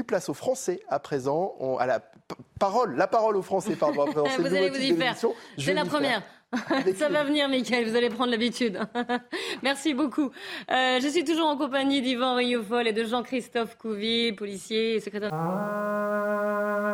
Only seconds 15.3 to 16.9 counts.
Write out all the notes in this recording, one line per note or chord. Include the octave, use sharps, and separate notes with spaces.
D#3
E3
F#3
G#3